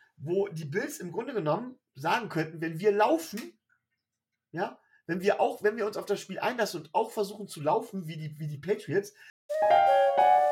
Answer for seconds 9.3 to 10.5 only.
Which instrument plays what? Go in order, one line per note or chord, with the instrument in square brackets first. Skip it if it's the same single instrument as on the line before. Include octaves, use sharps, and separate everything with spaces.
[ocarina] D5
D#5
[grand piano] G#5
F5 G5
[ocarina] C#5
[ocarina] D5 [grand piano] F#5 G#5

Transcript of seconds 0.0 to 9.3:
wo die Bills im Grunde genommen sagen könnten, wenn wir laufen, ja, wenn wir auch, wenn wir uns auf das Spiel einlassen und auch versuchen zu laufen wie die, wie die Patriots,